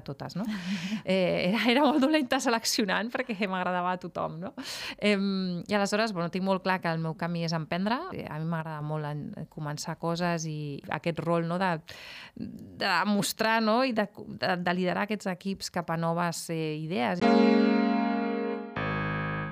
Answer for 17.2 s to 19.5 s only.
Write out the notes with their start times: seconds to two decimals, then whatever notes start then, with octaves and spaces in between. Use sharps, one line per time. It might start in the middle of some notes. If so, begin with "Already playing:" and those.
17.21 G#3 A#3 C#4 F5
18.76 G#1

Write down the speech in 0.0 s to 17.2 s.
totes, no? Eh, era, era molt dolenta seleccionant perquè m'agradava a tothom, no? Eh, I aleshores, bueno, tinc molt clar que el meu camí és emprendre. Eh, a mi m'agrada molt en, començar coses i aquest rol no, de, de mostrar no, i de, de, de liderar aquests equips cap a noves eh, idees